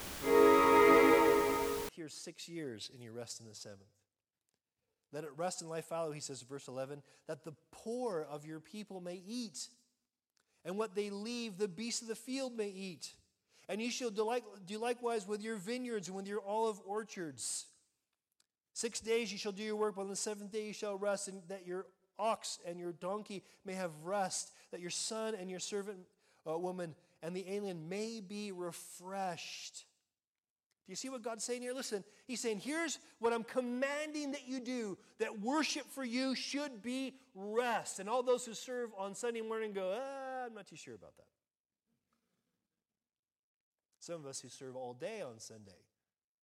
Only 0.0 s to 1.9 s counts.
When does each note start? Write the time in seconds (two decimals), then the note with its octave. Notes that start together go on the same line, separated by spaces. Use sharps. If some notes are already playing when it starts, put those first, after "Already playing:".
0.23 C#4 E4 G#4 A#4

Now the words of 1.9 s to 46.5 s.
Here's six years and you rest in the seventh. Let it rest and life follow, he says, verse 11, that the poor of your people may eat, and what they leave, the beasts of the field may eat. And you shall do likewise with your vineyards and with your olive orchards. Six days you shall do your work, but on the seventh day you shall rest, and that your ox and your donkey may have rest, that your son and your servant uh, woman and the alien may be refreshed. Do you see what God's saying here? Listen, He's saying, here's what I'm commanding that you do that worship for you should be rest. And all those who serve on Sunday morning go, ah, I'm not too sure about that. Some of us who serve all day on Sunday